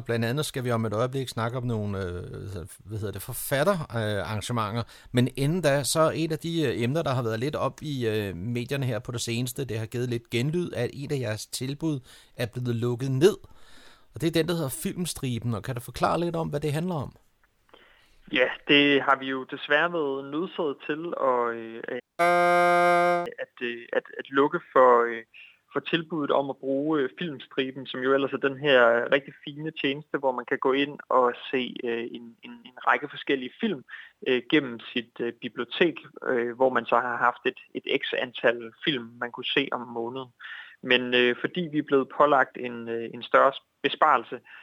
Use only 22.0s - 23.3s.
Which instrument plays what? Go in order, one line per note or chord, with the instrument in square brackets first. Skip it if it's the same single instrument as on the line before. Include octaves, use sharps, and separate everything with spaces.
[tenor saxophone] F3